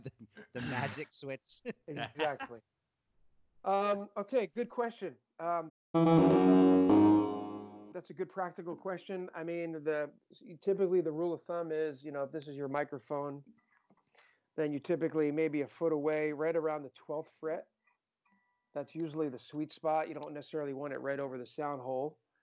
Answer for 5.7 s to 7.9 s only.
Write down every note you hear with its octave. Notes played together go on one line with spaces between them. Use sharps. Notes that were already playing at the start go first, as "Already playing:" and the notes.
E3
E3
F#2
F#2
G#2